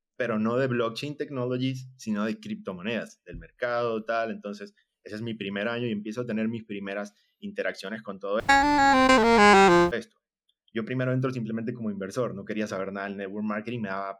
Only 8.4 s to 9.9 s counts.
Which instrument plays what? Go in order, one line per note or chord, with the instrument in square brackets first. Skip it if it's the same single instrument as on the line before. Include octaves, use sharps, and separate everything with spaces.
[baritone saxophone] C#4
D4
C#4
C4
C4
A3
A#3
G#3
G3
F3